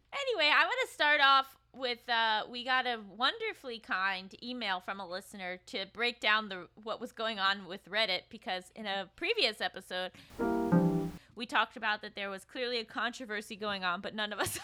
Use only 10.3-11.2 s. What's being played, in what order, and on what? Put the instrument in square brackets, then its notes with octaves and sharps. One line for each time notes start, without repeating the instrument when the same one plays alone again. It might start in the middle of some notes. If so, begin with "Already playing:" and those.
[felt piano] G3 A#3 E4 A#4
[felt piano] E3 G3 D4 [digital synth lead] F3